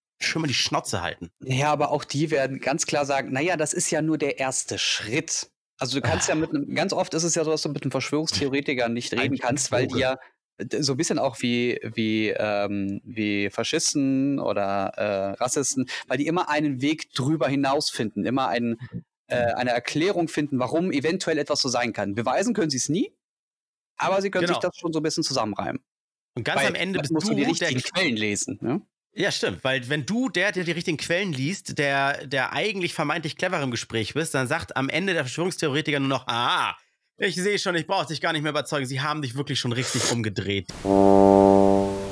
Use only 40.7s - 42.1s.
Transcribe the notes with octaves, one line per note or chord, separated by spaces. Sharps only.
G2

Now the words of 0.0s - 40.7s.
schon mal die Schnauze halten. Ja, aber auch die werden ganz klar sagen, naja, das ist ja nur der erste Schritt. Also du kannst ah. ja mit einem, ganz oft ist es ja so, dass du mit einem Verschwörungstheoretiker nicht reden Ein kannst, weil die ja so ein bisschen auch wie wie ähm, wie Faschisten oder äh, Rassisten, weil die immer einen Weg drüber hinaus finden, immer einen äh, eine Erklärung finden, warum eventuell etwas so sein kann. Beweisen können sie es nie, aber sie können genau. sich das schon so ein bisschen zusammenreimen. Und ganz weil, am Ende bist musst du die richtigen Quellen lesen. Ne? Ja, stimmt, weil wenn du der, der die richtigen Quellen liest, der, der eigentlich vermeintlich clever im Gespräch bist, dann sagt am Ende der Verschwörungstheoretiker nur noch, ah, ich sehe schon, ich brauche dich gar nicht mehr überzeugen. Sie haben dich wirklich schon richtig umgedreht.